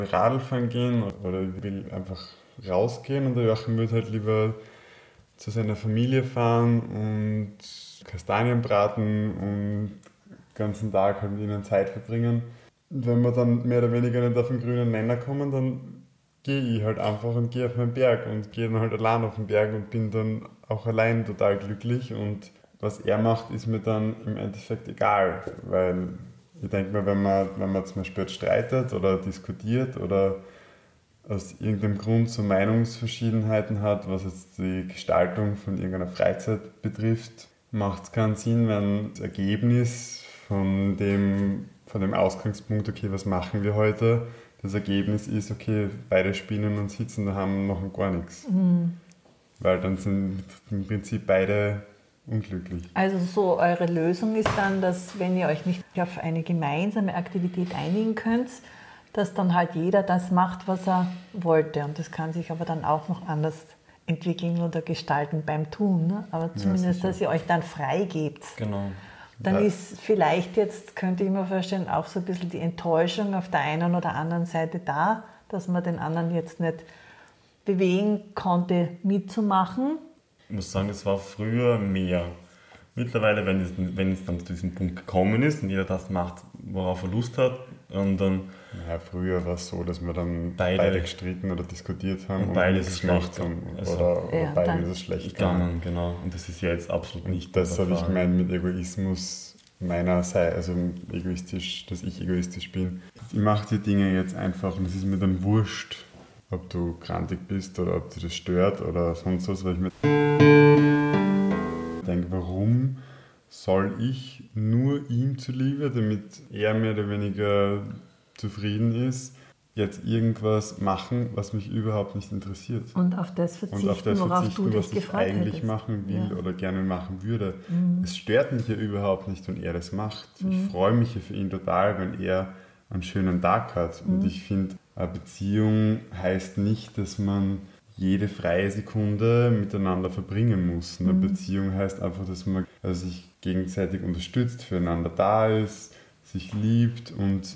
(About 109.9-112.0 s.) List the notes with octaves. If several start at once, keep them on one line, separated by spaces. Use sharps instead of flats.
D3
D3
D3
G3
E2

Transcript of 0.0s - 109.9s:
Radfahren gehen oder ich will einfach rausgehen und der Joachim würde halt lieber zu seiner Familie fahren und Kastanien braten und ganzen Tag halt mit ihnen Zeit verbringen. Und wenn wir dann mehr oder weniger nicht auf den grünen Nenner kommen, dann gehe ich halt einfach und gehe auf meinen Berg und gehe dann halt allein auf den Berg und bin dann auch allein total glücklich und was er macht, ist mir dann im Endeffekt egal, weil ich denke mir, wenn man, wenn man zum Beispiel streitet oder diskutiert oder aus irgendeinem Grund so Meinungsverschiedenheiten hat, was jetzt die Gestaltung von irgendeiner Freizeit betrifft, macht es keinen Sinn, wenn das Ergebnis von dem, von dem Ausgangspunkt, okay, was machen wir heute, das Ergebnis ist, okay, beide spielen und sitzen daheim und machen gar nichts. Mhm. Weil dann sind im Prinzip beide unglücklich. Also so eure Lösung ist dann, dass wenn ihr euch nicht auf eine gemeinsame Aktivität einigen könnt, dass dann halt jeder das macht, was er wollte. Und das kann sich aber dann auch noch anders entwickeln oder gestalten beim Tun. Ne? Aber zumindest, ja, dass ihr euch dann freigebt. Genau. Dann ja. ist vielleicht jetzt, könnte ich mir vorstellen, auch so ein bisschen die Enttäuschung auf der einen oder anderen Seite da, dass man den anderen jetzt nicht bewegen konnte, mitzumachen ich muss sagen, das war früher mehr. Mittlerweile, wenn es, wenn es dann zu diesem Punkt gekommen ist und jeder das macht, worauf er Lust hat, und dann. Ja, früher war es so, dass wir dann beide, beide gestritten oder diskutiert haben und, und beide ist schlecht haben. Also, oder, oder ja, beide ist es schlecht gegangen. Genau, und das ist ja jetzt absolut nicht und Das habe ich gemeint mit Egoismus meiner Seite, also egoistisch, dass ich egoistisch bin. Ich mache die Dinge jetzt einfach und es ist mir dann wurscht, ob du krantig bist oder ob dir das stört oder sonst was, weil ich mir